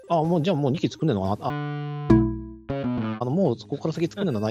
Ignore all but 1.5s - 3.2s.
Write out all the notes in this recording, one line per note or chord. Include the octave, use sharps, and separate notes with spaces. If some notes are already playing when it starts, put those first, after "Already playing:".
Already playing: D3
B1 B2 A3 E4
C#3
B2
A2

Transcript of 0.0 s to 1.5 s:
あ、もう、じゃあもう2期作んねえのかな？